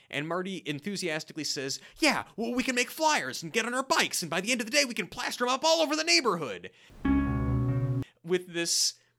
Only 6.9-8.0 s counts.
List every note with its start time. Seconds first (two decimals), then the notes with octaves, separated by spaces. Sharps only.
7.05 C#2 C#4
7.26 B2
7.48 B2
7.68 C#3